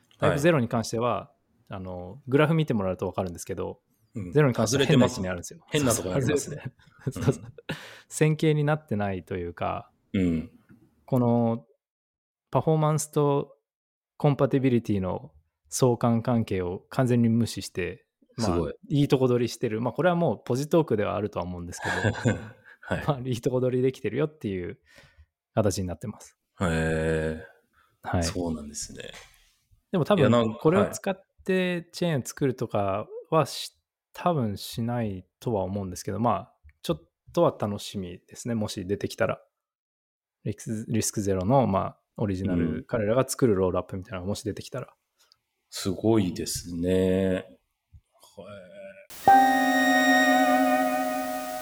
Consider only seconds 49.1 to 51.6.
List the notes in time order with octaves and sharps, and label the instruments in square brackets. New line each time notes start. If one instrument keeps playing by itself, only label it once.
[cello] C4 C#4 [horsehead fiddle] D#5 F#5 [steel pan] G5 [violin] A#6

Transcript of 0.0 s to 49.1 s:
タイプ0に関しては、あの、グラフ見てもらうと分かるんですけど、うんゼロに関しては変な位置にあるんですよ。変なとこにありますね線形になってないというか、うん。このパフォーマンスとコンパティビリティの相関関係を完全に無視して、まあ、すごいいいとこ取りしてる。まあ、これはもうポジトークではあるとは思うんですけど、はい。まあ、いいとこ取りできてるよっていう形になってます。へはい。えそうなんですね。でも多分、これを使ってチェーン作るとかはし、多分しないとは思うんですけど、まあ、ちょっとは楽しみですね。もし出てきたら。リスクリスクゼロの、まあ、オリジナル、うん彼らが作るロールアップみたいなのがもし出てきたら。すごいですね。へー